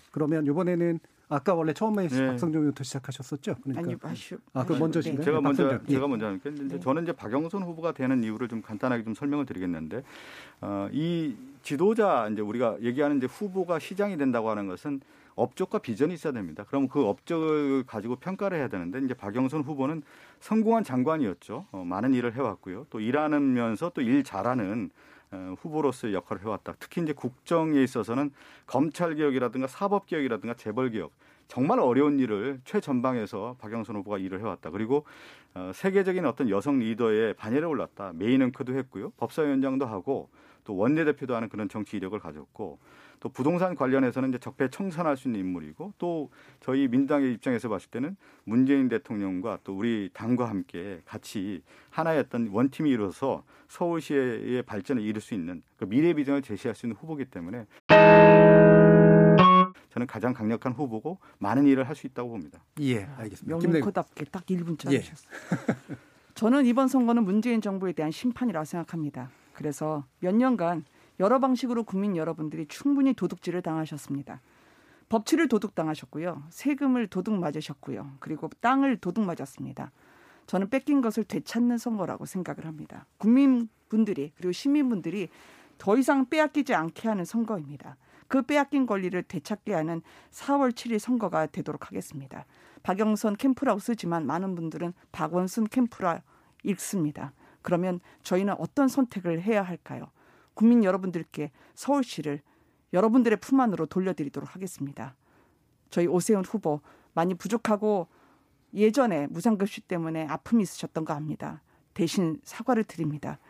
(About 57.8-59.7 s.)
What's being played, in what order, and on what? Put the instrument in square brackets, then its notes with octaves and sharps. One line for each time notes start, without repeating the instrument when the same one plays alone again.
[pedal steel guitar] E3 G#3 D#4 D#5 A5
F#3 C#6